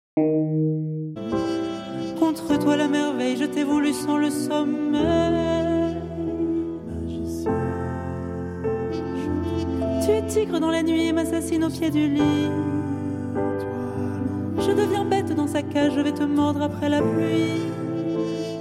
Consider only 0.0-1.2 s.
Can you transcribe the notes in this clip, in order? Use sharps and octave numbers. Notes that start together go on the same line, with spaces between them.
D#3